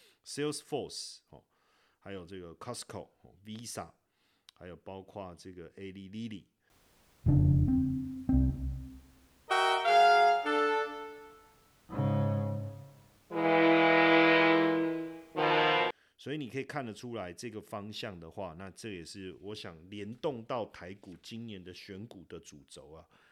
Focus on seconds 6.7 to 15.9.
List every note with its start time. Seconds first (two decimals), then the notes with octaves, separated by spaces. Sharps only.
7.26 E1 F2 C#3 D4
7.68 C4
8.29 C2 C4
9.49 F#4 A#4 D#5 E5 G5
9.85 F#3 G#4 F5
10.44 D4 A4
11.89 G#2 C#3
13.32 A#2 E3 G#3 E4
15.36 B2 D#3 F3